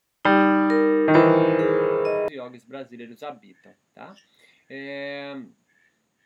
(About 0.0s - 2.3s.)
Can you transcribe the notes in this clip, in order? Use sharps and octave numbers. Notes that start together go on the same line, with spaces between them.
G3 D#4
A#4
D#3
E3 C5
G#4
D#5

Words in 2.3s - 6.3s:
yogis brasileiros habitam. Tá? É,